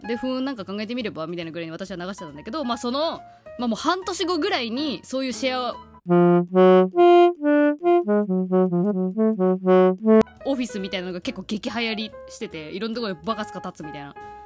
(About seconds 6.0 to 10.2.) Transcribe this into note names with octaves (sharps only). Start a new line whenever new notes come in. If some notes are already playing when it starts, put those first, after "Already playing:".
F3
F#3
F4
D4
F4
G#3
F#3
F#3
F3
G#3
F#3
A3
F#3
F#3
A3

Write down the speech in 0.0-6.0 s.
でふーんなんか考えてみればみたいなぐらいに私は流してたんだけどまあそのまあもう半年後ぐらいにそういうシェア